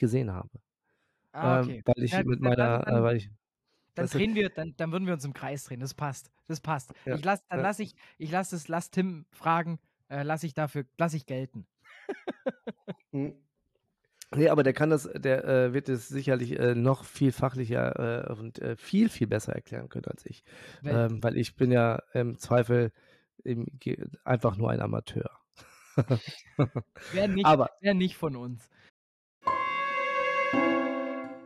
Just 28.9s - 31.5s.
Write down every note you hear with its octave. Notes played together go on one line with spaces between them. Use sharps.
C5 C#5 C6
C4 C#4 E4